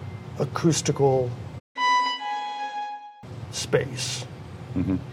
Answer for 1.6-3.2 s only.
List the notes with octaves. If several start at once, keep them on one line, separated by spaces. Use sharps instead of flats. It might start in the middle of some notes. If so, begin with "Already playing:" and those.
B5
G#5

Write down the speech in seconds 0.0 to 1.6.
acoustical